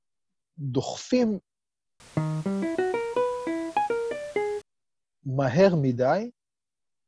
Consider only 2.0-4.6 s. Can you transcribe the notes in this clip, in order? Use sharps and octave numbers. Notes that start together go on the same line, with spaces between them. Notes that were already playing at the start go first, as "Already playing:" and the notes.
D#3
G3
E4
F#4
A#4
B4
E4
G#5
A#4
D5
G#4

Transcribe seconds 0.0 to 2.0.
דוחפים